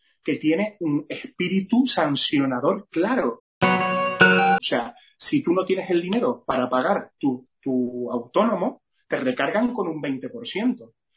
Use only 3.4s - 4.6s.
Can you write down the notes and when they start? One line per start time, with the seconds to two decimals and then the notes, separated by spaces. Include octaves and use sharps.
3.62 F#3 B3 C#5
3.81 C#5
4.21 F#3 A#4 F#6
4.39 G5